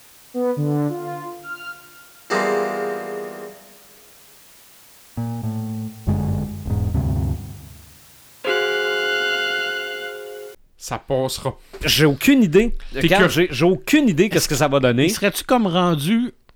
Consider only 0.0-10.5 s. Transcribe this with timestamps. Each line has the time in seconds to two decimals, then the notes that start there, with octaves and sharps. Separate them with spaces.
0.34 B3
0.57 D3
0.89 F4
1.43 F6
2.30 E2 F3 G3 G#3 A#3 C4
5.17 A#2
5.43 A2
6.07 G1 F#2 D3 G#3
6.66 E1 G#2
6.94 D2 G2 C3
8.45 F#4 G#4 C5 F5 F#6